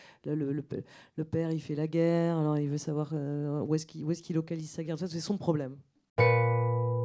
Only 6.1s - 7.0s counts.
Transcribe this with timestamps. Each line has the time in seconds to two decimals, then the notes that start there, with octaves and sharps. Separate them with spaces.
6.18 A#2 B4 C#7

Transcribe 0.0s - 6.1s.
le, le, père, il fait la guerre, alors il veut savoir euh, où est-ce qu'il localise sa guerre. C'est son problème.